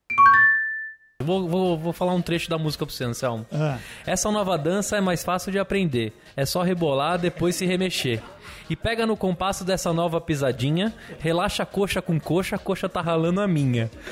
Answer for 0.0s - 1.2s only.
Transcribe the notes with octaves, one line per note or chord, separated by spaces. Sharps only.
D7
C#6
G6
A6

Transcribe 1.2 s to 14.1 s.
Vou, vou, vou falar um trecho da música pra você, Anselmo. Ah. Essa nova dança é mais fácil de aprender. É só rebolar, depois se remexer. E pega no compasso dessa nova pisadinha, relaxa coxa com coxa, coxa tá ralando a minha.